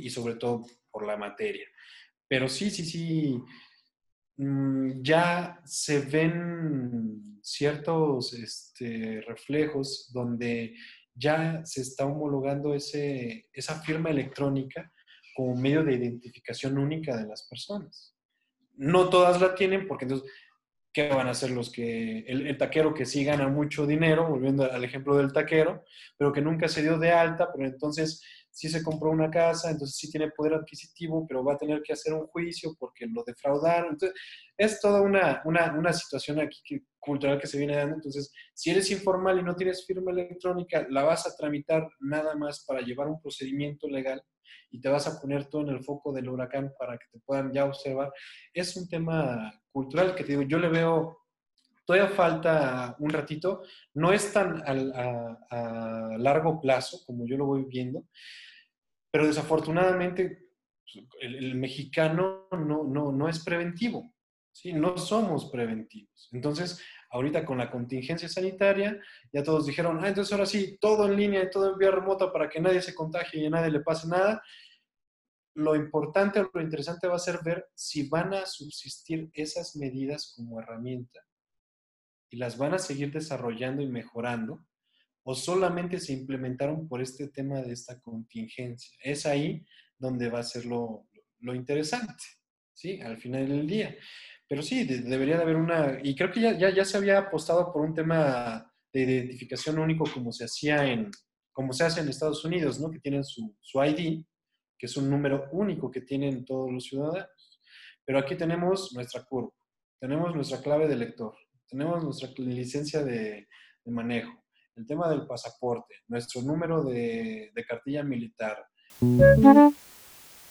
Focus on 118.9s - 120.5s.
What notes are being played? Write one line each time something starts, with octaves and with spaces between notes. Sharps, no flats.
B2
C#2 C#5
A3
C#4
D4